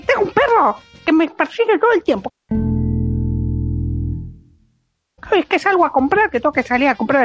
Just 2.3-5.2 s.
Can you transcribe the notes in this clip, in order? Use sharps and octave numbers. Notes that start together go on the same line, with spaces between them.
E1 A3